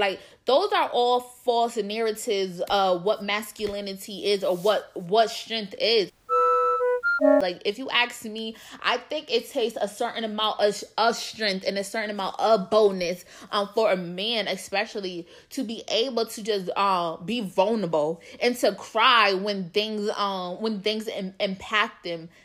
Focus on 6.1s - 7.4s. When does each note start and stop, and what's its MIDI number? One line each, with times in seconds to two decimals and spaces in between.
6.30 6.78 71
6.30 6.78 88
6.80 6.96 71
7.03 7.18 89
7.20 7.38 61
7.20 7.38 74
7.20 7.38 75